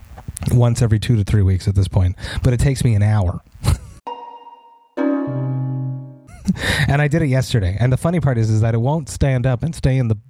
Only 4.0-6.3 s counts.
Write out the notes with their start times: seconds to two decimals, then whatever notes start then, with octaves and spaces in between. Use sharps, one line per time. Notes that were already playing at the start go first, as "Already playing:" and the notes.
4.07 A#5
4.97 C#4 D#4 F4 D5
5.27 C3